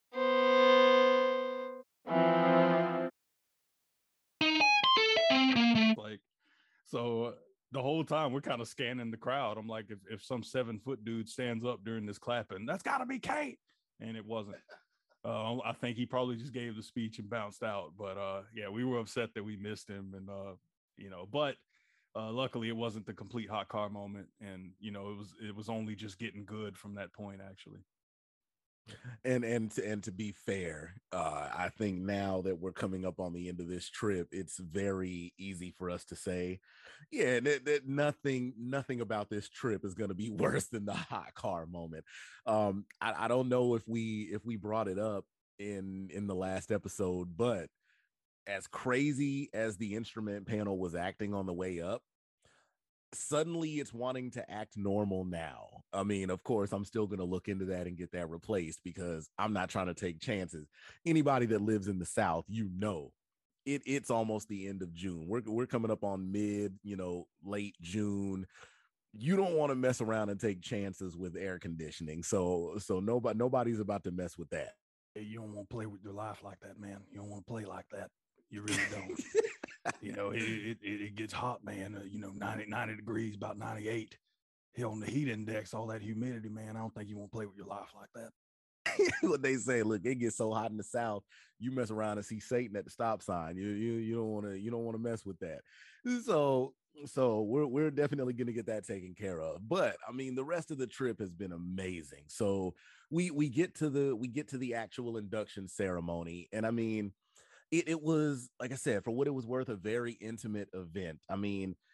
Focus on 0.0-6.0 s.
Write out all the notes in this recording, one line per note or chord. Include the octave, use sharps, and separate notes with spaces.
B3 C5
E3 F3 C4
D#4
G#5
C6
A4
E5
C4
A#3
A3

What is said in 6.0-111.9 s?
Like so the whole time we're kind of scanning the crowd. I'm like, if, if some seven foot dude stands up during this clapping, that's got to be Kane. And it wasn't. Uh, I think he probably just gave the speech and bounced out. But uh, yeah, we were upset that we missed him. And, uh, you know, but uh, luckily it wasn't the complete hot car moment. And, you know, it was, it was only just getting good from that point, actually and and to, and to be fair uh i think now that we're coming up on the end of this trip it's very easy for us to say yeah that, that nothing nothing about this trip is going to be worse than the hot car moment um I, I don't know if we if we brought it up in in the last episode but as crazy as the instrument panel was acting on the way up suddenly it's wanting to act normal now. I mean, of course, I'm still going to look into that and get that replaced because I'm not trying to take chances. Anybody that lives in the South, you know, it, it's almost the end of June. We're, we're coming up on mid, you know, late June. You don't want to mess around and take chances with air conditioning. So, so nobody, nobody's about to mess with that. You don't want to play with your life like that, man. You don't want to play like that. You really don't. you know, it, it, it gets hot, man. Uh, you know, 90, 90 degrees, about 98. Hell, on the heat index, all that humidity, man. I don't think you want to play with your life like that. what they say, look, it gets so hot in the south, you mess around and see Satan at the stop sign. You you you don't want to you don't want to mess with that. So so we're we're definitely going to get that taken care of. But I mean, the rest of the trip has been amazing. So we we get to the we get to the actual induction ceremony, and I mean it, it was like I said, for what it was worth, a very intimate event. I mean,